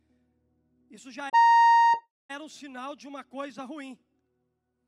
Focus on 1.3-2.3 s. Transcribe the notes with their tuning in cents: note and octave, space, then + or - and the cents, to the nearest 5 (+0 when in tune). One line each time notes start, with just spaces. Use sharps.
A#5 -5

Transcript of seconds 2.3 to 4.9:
era um sinal de uma coisa ruim.